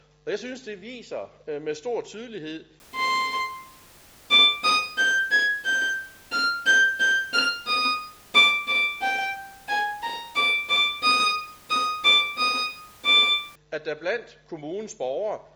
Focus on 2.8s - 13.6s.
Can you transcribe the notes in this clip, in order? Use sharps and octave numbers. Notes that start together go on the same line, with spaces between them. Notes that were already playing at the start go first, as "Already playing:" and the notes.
C6
D6
D#6
G6
G#6
G6
F6
G6
G6
F6
D#6
D6
D6
G5
G#5
A#5
D6
D6
D#6
D#6
D6
D#6
D6